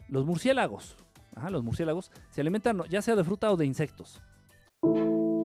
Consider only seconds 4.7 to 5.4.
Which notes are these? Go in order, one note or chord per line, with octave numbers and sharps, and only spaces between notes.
E3 A3 E4